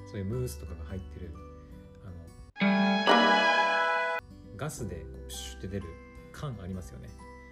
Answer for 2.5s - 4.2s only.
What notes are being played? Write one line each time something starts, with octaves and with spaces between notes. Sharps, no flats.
G3 A3 G#5
A#3 D#4 B4 D5 E5 B5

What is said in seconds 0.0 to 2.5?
そういうムースとかが入ってるあの